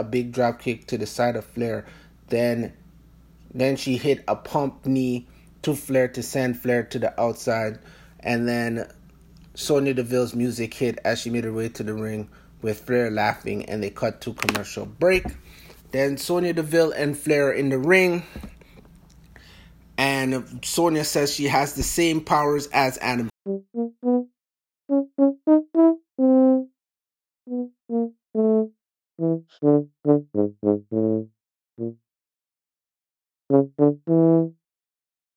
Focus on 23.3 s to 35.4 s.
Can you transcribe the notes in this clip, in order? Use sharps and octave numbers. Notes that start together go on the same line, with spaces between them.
G3
A#3
B3
C#4
C#4
D#4
E4
C4
B3
A#3
A3
E3
D3
D3
G#2
G#2
A2
A#2
C#3
D3
E3